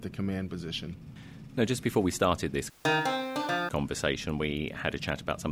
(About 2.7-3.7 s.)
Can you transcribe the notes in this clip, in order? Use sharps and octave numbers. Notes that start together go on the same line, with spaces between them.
D#3
C4
D4
F3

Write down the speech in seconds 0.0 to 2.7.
the command position. Now, just before we started this